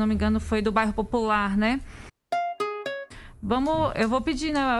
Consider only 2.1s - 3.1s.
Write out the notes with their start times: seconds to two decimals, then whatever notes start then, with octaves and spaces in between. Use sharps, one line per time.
2.32 F5
2.60 G#4
2.86 C#5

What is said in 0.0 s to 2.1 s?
não me engano, foi do bairro Popular, né?